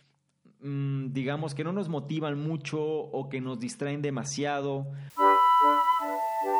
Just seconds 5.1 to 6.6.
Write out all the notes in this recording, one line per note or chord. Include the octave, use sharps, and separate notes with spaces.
D4 G4 B4 B5 E6
D4 A4
D4 B4 E5 A5
D4 G4 B4